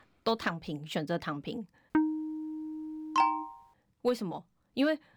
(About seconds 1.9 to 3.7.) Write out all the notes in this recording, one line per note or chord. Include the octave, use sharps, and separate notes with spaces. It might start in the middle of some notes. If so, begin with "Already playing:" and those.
D#4
G5 A#5 C6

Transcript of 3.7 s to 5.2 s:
为什么？因为